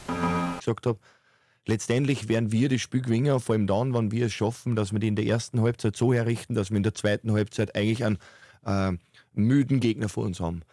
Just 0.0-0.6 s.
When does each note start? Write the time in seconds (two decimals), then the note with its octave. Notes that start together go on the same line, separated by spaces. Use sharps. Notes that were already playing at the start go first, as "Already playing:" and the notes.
0.08 F2
0.23 F2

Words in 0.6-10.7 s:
gesagt habe, letztendlich werden wir das Spiel gewinnen, vor allem dann, wenn wir es schaffen, dass wir die in der ersten Halbzeit so herrichten, dass wir in der zweiten Halbzeit eigentlich einen äh, müden Gegner vor uns haben.